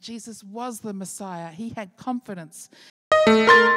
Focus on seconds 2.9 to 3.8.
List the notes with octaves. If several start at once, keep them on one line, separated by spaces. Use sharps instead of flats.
D#5
A3
A#4 C6 A6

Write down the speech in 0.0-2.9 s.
Jesus was the Messiah. He had confidence